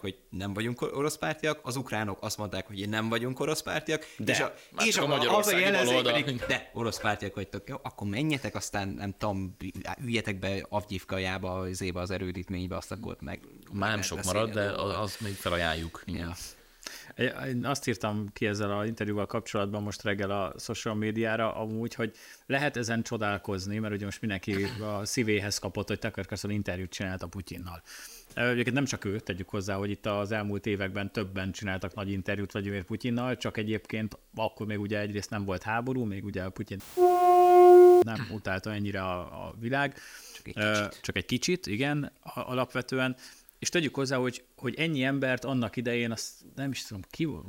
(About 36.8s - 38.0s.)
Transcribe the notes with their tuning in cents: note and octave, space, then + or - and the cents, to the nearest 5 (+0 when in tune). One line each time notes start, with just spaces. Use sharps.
F4 +40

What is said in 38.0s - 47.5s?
nem utálta ennyire a, a világ. Csak egy kicsit. Csak egy kicsit, igen, alapvetően. És tegyük hozzá, hogy, hogy ennyi embert annak idején, azt nem is tudom, ki